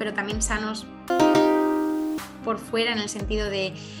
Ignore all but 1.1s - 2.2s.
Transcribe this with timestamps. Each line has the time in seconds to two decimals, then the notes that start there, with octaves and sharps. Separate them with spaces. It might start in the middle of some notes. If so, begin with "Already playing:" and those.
Already playing: C4 F4
1.19 D#4 G4
1.35 D#4 G4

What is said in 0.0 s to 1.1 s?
Pero también sanos